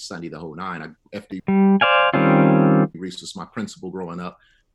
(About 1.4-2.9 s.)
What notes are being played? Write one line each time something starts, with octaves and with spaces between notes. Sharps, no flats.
G3
C5 D5 F5 G#5
D#3 G3 C4 C#4 F4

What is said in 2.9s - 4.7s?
Reese was my principal growing up.